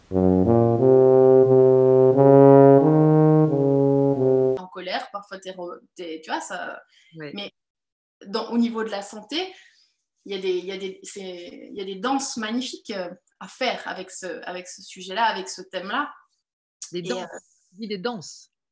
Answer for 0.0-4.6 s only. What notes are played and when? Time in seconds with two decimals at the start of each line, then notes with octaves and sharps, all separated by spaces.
0.12 F#2
0.45 A#2
0.79 C3
1.47 C3
2.14 C#3
2.82 D#3
3.49 C#3
4.16 C3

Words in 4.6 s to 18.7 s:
es en colère, parfois tu es, tu vois ça. Mais dans, au niveau de la santé, il y a des, il y a des, il y a des danses magnifiques à faire avec ce, avec ce sujet-là, avec ce thème-là. Des danses des danses.